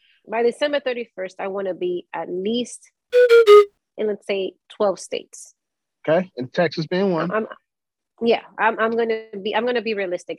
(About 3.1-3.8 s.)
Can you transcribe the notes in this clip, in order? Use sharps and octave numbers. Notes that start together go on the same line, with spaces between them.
B4
A#4
G#4